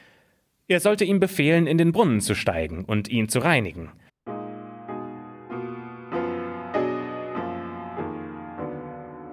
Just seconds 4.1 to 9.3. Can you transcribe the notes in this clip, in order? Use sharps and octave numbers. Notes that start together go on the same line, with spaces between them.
A#2 G#3 D#4
B2 G#3 D#4 G#4
B2 A#3 F4
F#2 F3 B3 F4
B2 F#3 D4 G#4 D#5
F#2 F3 A#3 F4
F2 D#3 A#3 F4 G#4
D#2 D3 F#3 B3